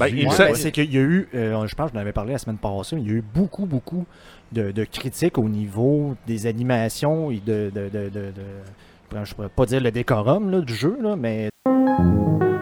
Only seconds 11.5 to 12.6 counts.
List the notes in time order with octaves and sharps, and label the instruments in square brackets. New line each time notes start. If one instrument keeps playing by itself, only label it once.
[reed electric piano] C4
G#5
F2
G#2
D#3
F#4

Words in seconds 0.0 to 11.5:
Ben, il Ouais, sait- ben, c'est qu'il y a eu, euh, je pense que je l'avais parlé la semaine passée, il y a eu beaucoup, beaucoup de, de critiques au niveau des animations et de. de, de, de- de- je pourrais pas dire le décorum là, du jeu, là, mais